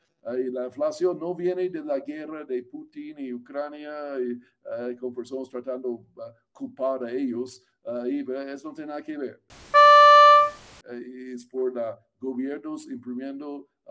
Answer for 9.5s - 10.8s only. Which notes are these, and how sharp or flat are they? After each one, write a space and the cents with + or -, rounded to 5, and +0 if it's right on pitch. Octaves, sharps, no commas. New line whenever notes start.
D5 +0